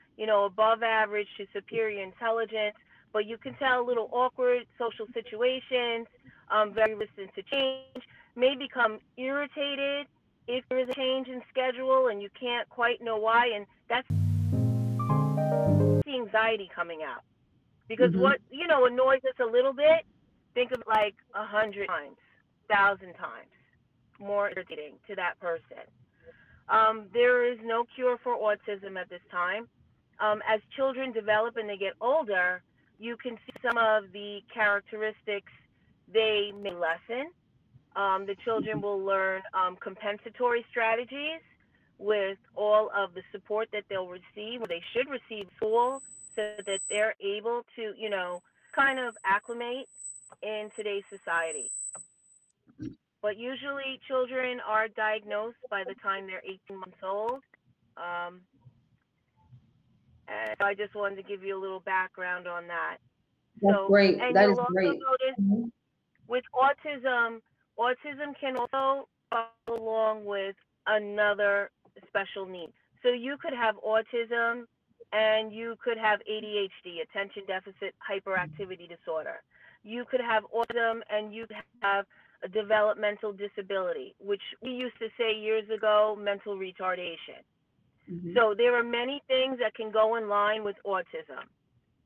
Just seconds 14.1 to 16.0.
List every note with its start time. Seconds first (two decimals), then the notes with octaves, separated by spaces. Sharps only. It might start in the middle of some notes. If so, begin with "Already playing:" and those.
Already playing: G2 D#3 A#3
14.52 A#2 G#3 C4
14.99 D6
15.09 D3 G#3 C4 G#5 C6
15.37 D#5 G5
15.51 A#4 D5
15.66 G#2 D#3 G3 D4
15.80 G#4 C5